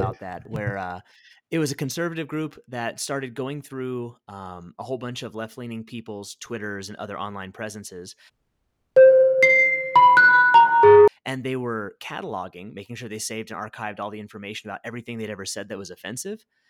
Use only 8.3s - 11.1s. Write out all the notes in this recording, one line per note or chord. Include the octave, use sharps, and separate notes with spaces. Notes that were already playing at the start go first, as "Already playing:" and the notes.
C5
C7
B5
F#6
A#5
G#4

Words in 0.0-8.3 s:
about that where uh, it was a conservative group that started going through um, a whole bunch of left-leaning people's twitters and other online presences